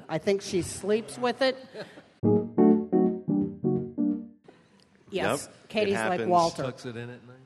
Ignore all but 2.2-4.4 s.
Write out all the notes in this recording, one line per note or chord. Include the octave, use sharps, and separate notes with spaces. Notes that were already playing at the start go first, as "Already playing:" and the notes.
A2 F#3 A#3 D#4 G#4
F#3 A3 D4 F#4 A4
F#3 A3 C4 D#4 F#4
E3 G3 A#3 D4 G4
C#3 F#3 A#3 D#4 F#4
G3 A#3 D4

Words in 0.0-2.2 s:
I think she sleeps with it.